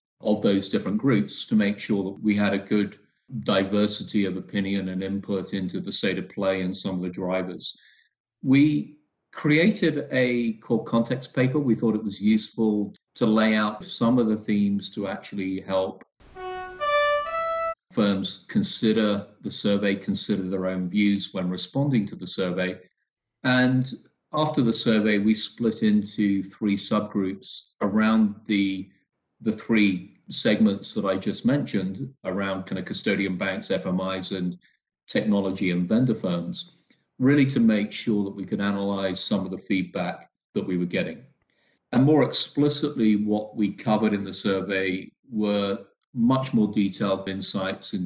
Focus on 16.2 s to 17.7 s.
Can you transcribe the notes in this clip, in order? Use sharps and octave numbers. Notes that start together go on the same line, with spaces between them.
F#4
D5
E5